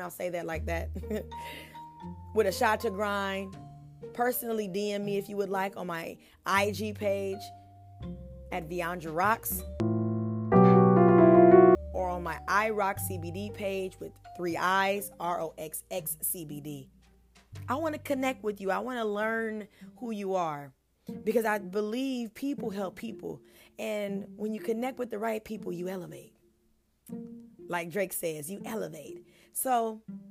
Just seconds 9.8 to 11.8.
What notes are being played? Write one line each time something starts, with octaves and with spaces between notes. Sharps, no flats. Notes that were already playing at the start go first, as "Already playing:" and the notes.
Already playing: A2 E3 F4
B2 F#3 G4
F#4
F4
F4
E4
F4
F#4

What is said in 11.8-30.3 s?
or on my iRock CBD page with three I's, R O X X CBD. I want to connect with you. I want to learn who you are because I believe people help people. And when you connect with the right people, you elevate. Like Drake says, you elevate. So,